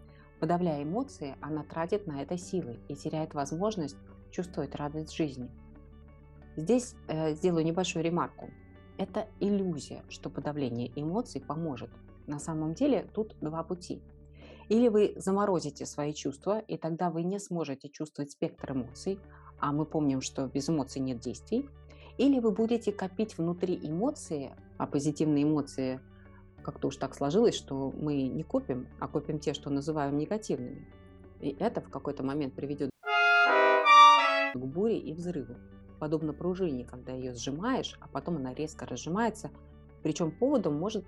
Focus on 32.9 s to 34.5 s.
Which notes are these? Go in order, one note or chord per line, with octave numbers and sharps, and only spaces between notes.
G#4 F5
C4 D#4 E4 G4 B4
D4 A#5 D6
C#4 E5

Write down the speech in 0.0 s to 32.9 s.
Подавляя эмоции, она тратит на это силы и теряет возможность чувствовать радость жизни. Здесь э, сделаю небольшую ремарку. Это иллюзия, что подавление эмоций поможет. На самом деле тут два пути. Или вы заморозите свои чувства, и тогда вы не сможете чувствовать спектр эмоций, а мы помним, что без эмоций нет действий. Или вы будете копить внутри эмоции, а позитивные эмоции как-то уж так сложилось, что мы не копим, а копим те, что называем негативными. И это в какой-то момент приведет